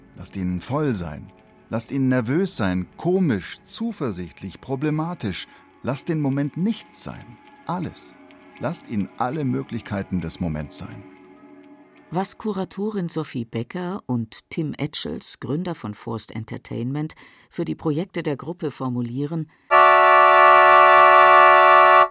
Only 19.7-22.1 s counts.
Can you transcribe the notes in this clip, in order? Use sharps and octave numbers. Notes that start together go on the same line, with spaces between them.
F#4 D5 E5 A5 D6 F6